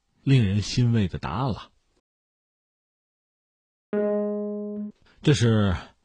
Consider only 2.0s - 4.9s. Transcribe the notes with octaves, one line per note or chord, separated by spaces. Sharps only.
G#3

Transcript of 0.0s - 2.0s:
令人欣慰的答案了。